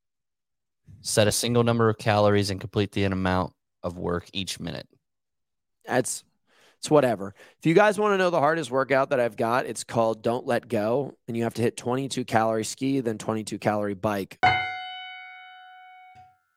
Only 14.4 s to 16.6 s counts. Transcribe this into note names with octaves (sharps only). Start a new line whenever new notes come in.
F#5 C7